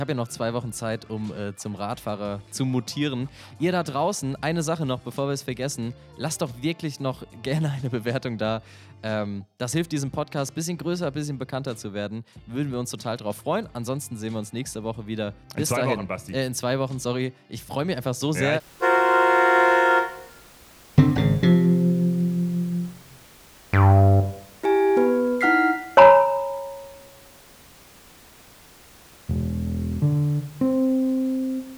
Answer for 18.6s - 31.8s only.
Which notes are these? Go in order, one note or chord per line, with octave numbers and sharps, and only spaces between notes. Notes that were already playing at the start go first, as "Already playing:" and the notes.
F4 F#4 A#4 C5
D3 C4
G#1 C#3
C3 F3
G2
E4 G4 G#5
B3 B4
D#4 E4 F#5 F6 B6 C7
C#5 G#5 A#5 B5
E1
D3
C4